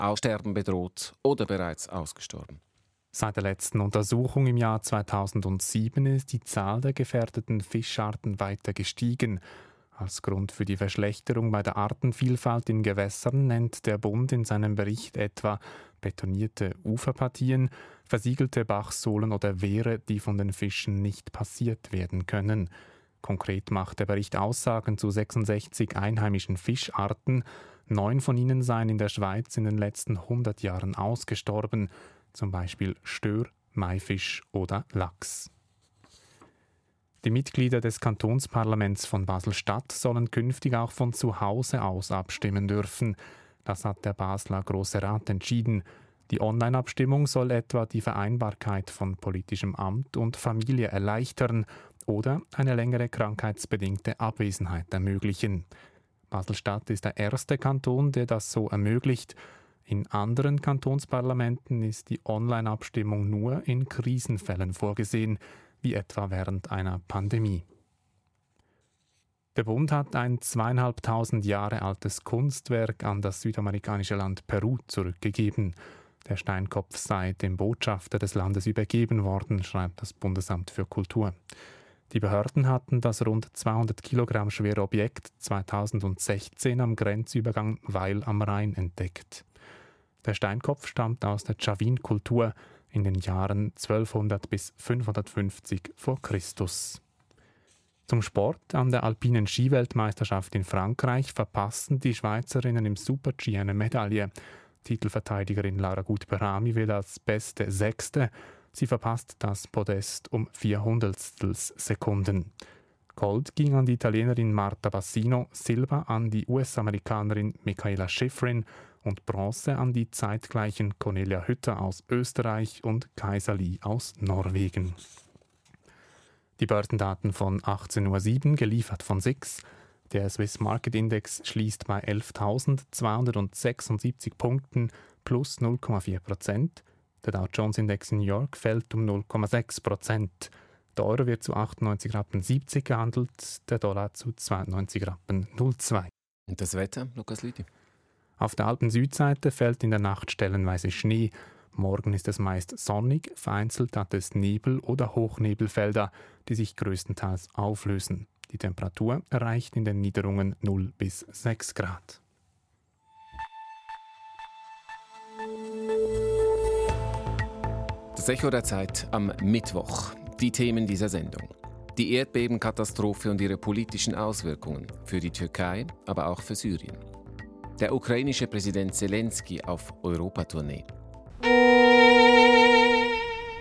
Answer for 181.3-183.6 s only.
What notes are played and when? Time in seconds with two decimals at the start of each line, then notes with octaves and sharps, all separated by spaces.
181.43 B3 A#4